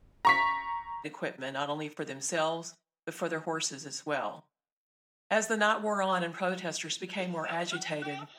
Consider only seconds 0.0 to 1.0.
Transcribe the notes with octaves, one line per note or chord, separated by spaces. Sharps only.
A#5 C#6 B6